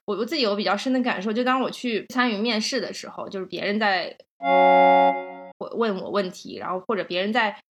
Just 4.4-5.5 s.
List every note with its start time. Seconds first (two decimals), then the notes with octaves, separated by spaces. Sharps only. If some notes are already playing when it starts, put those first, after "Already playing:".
4.42 F#3 C#4 F5